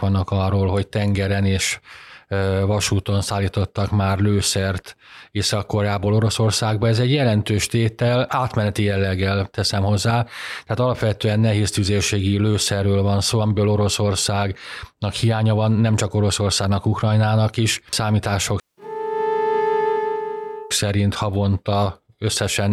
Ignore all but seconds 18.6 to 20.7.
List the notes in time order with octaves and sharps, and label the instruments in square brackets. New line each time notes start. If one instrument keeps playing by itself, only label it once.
[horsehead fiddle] G#4 A4